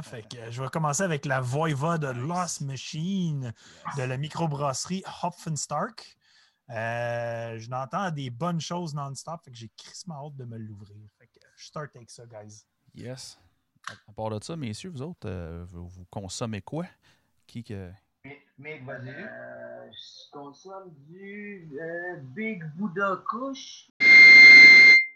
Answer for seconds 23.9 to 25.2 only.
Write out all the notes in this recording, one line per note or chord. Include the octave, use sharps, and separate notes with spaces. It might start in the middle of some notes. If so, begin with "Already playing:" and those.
C7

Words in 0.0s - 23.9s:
Fait que euh, je vais commencer avec la Voiva de Lost Machine de la microbrasserie Hopfenstark. Euh, je n'entends des bonnes choses non-stop, fait que j'ai crissement hâte de me l'ouvrir. Fait que je start avec ça, guys. Yes. À, à part de ça, messieurs, vous autres, euh, vous, vous consommez quoi? Qui que. Mi- Mick, vas-y. Euh, je consomme du euh, Big Buddha Kush.